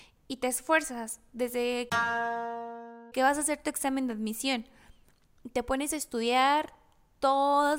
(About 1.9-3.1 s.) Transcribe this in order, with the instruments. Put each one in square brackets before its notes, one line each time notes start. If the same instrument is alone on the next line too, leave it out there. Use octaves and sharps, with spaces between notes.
[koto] A#3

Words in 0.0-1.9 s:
y te esfuerzas desde